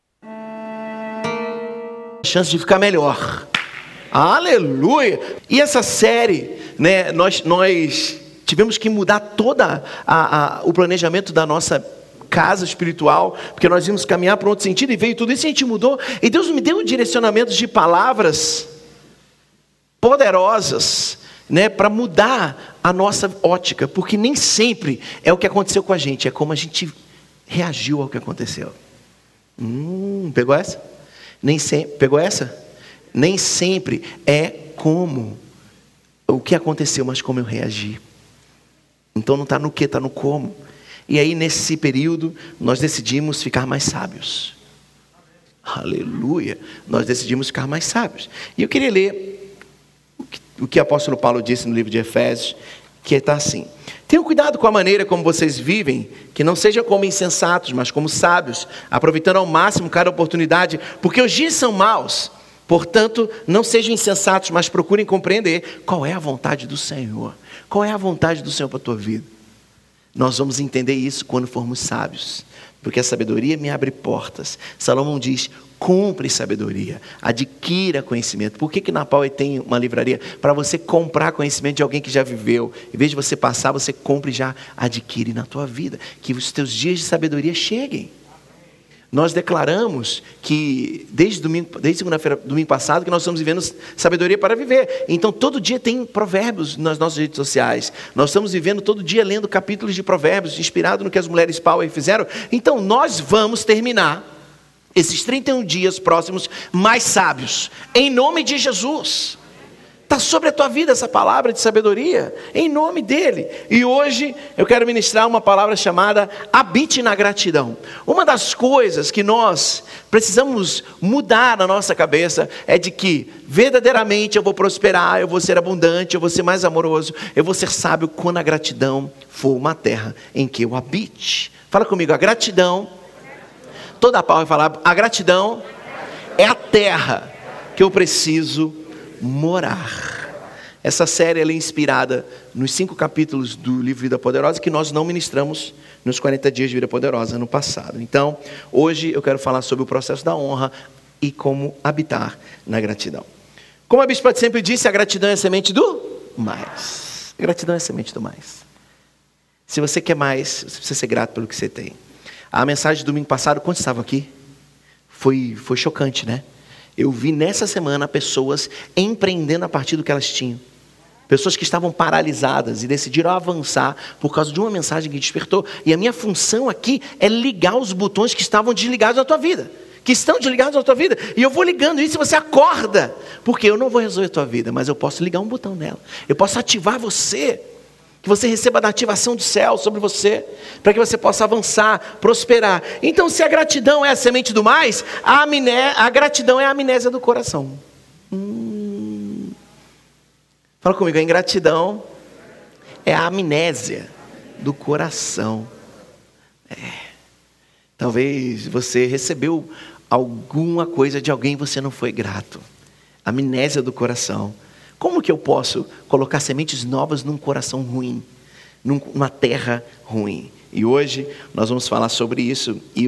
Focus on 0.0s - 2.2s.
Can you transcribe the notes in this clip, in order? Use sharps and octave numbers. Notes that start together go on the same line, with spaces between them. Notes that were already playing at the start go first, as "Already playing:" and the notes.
A3 E5
A#3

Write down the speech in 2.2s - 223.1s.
chance de ficar melhor. Aleluia! E essa série, né, nós, nós tivemos que mudar a, o planejamento da nossa casa espiritual, porque nós íamos caminhar para outro sentido e veio tudo isso e a gente mudou. E Deus me deu direcionamentos de palavras poderosas, né, para mudar a nossa ótica, porque nem sempre é o que aconteceu com a gente, é como a gente reagiu ao que aconteceu. Hum, pegou essa? Nem sempre. Pegou essa? Nem sempre é como o que aconteceu, mas como eu reagi. Então não está no que, está no como. E aí, nesse período, nós decidimos ficar mais sábios. Aleluia! Nós decidimos ficar mais sábios. E eu queria ler o que o apóstolo Paulo disse no livro de Efésios, que está assim: Tenham cuidado com a maneira como vocês vivem, que não sejam como insensatos, mas como sábios, aproveitando ao máximo cada oportunidade, porque os dias são maus. Portanto, não sejam insensatos, mas procurem compreender qual é a vontade do Senhor. Qual é a vontade do Senhor para a tua vida? Nós vamos entender isso quando formos sábios, porque a sabedoria me abre portas. Salomão diz: compre sabedoria, adquira conhecimento. Por que, que na tem uma livraria? Para você comprar conhecimento de alguém que já viveu. Em vez de você passar, você compre e já adquire na tua vida. Que os teus dias de sabedoria cheguem. Nós declaramos que desde domingo, desde segunda-feira, domingo passado, que nós estamos vivendo sabedoria para viver. Então todo dia tem provérbios nas nossas redes sociais. Nós estamos vivendo todo dia lendo capítulos de provérbios, inspirado no que as mulheres Power fizeram. Então nós vamos terminar esses 31 dias próximos mais sábios, em nome de Jesus. Está sobre a tua vida essa palavra de sabedoria, em nome dele. E hoje eu quero ministrar uma palavra chamada habite na gratidão. Uma das coisas que nós precisamos mudar na nossa cabeça é de que verdadeiramente eu vou prosperar, eu vou ser abundante, eu vou ser mais amoroso, eu vou ser sábio quando a gratidão for uma terra em que eu habite. Fala comigo, a gratidão. Toda a pau vai falar, a gratidão é a terra que eu preciso morar. Essa série é inspirada nos cinco capítulos do livro Vida Poderosa que nós não ministramos nos 40 dias de Vida Poderosa no passado. Então, hoje eu quero falar sobre o processo da honra e como habitar na gratidão. Como a Bispa sempre disse, a gratidão é a semente do mais. A gratidão é a semente do mais. Se você quer mais, você precisa ser grato pelo que você tem. A mensagem do domingo passado, quantos estavam aqui? Foi, foi chocante, né? Eu vi nessa semana pessoas empreendendo a partir do que elas tinham. Pessoas que estavam paralisadas e decidiram avançar por causa de uma mensagem que despertou. E a minha função aqui é ligar os botões que estavam desligados na tua vida. Que estão desligados na tua vida. E eu vou ligando isso e você acorda. Porque eu não vou resolver a tua vida, mas eu posso ligar um botão nela. Eu posso ativar você que você receba da ativação do céu sobre você, para que você possa avançar, prosperar. Então, se a gratidão é a semente do mais, a, amné, a gratidão é a amnésia do coração. Hum. Fala comigo, a ingratidão é a amnésia do coração. É. Talvez você recebeu alguma coisa de alguém e você não foi grato. Amnésia do coração. Como que eu posso colocar sementes novas num coração ruim, numa terra ruim? E hoje nós vamos falar sobre isso. E